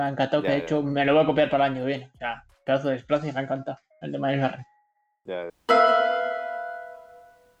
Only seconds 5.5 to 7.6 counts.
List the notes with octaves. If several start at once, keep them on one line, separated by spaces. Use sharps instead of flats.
B4 E5 F5